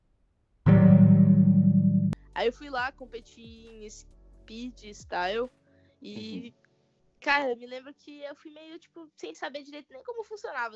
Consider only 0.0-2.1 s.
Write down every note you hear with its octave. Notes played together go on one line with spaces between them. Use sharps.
A2 D#3 F#3 G3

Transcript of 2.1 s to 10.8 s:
Aí eu fui lá, competi em speed, style, e, cara, eu me lembro que eu fui meio, tipo, sem saber direito nem como funcionava,